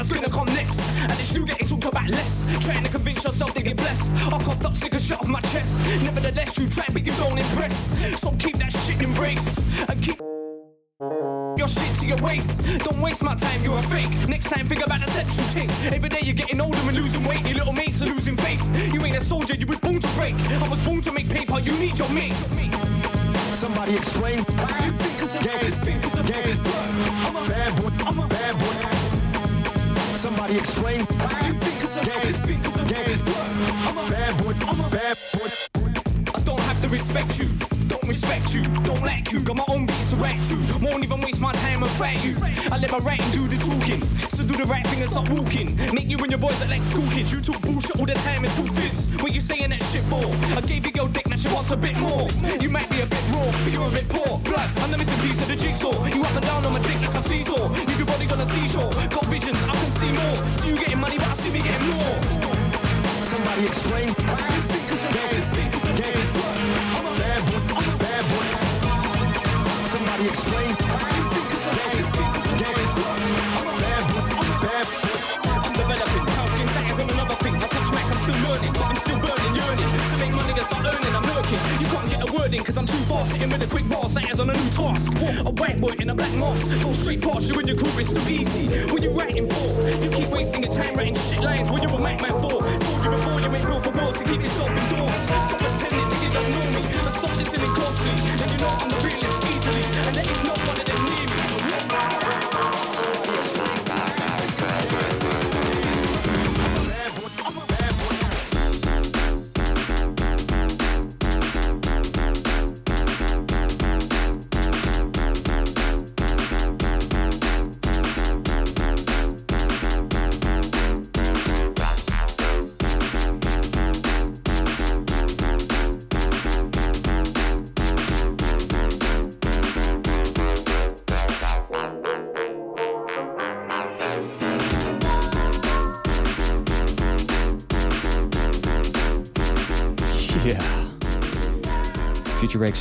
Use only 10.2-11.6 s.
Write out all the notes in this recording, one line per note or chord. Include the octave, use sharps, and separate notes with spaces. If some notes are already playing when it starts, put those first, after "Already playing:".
Already playing: D#3
C#3
D#3
C#3